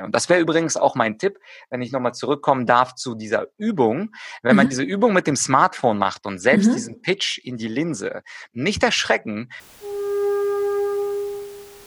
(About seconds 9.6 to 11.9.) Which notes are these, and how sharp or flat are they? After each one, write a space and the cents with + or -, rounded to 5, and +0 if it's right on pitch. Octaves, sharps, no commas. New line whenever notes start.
G#4 -45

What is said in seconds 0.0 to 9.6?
Und das wäre übrigens auch mein Tipp, wenn ich nochmal zurückkommen darf zu dieser Übung. Wenn mhm. man diese Übung mit dem Smartphone macht und selbst mhm. diesen Pitch in die Linse, nicht erschrecken.